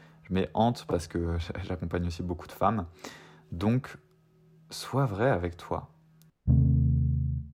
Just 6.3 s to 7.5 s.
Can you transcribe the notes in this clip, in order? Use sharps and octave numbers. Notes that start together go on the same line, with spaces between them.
D#2 C3 A3 C4